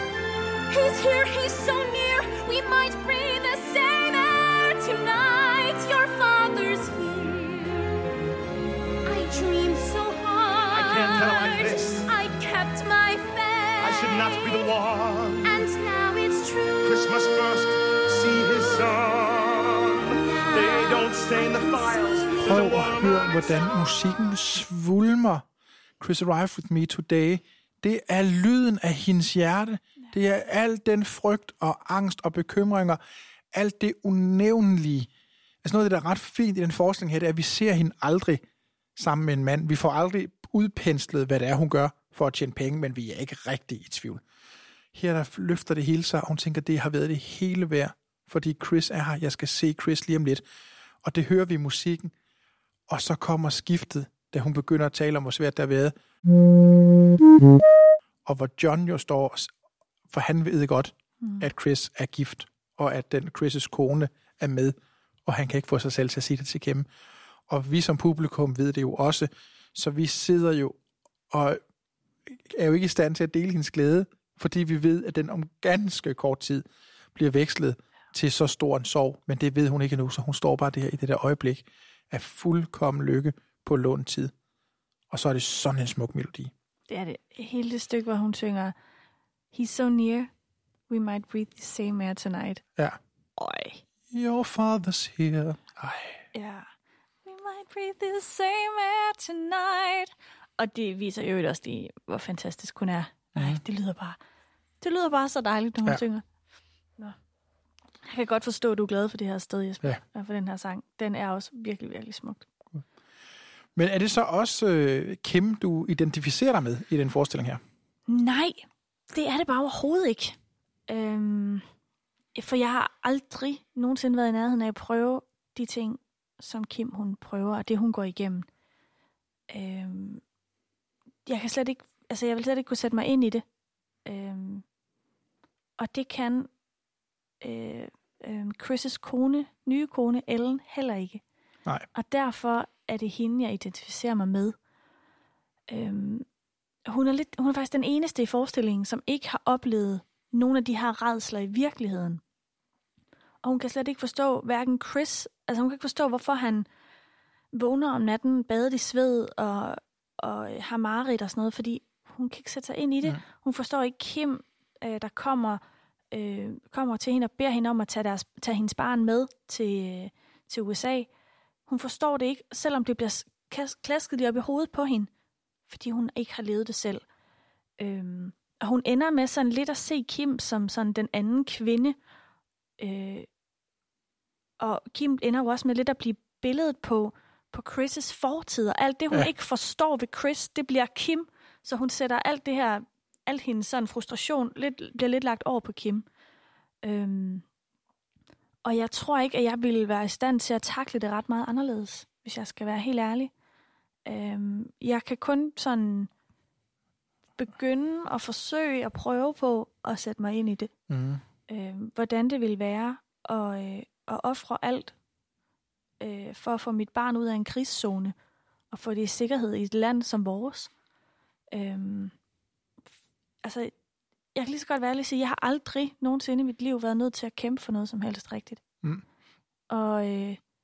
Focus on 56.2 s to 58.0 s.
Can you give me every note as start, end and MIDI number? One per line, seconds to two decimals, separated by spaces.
56.25 57.15 53
57.20 57.39 63
57.40 57.59 49
57.61 57.92 75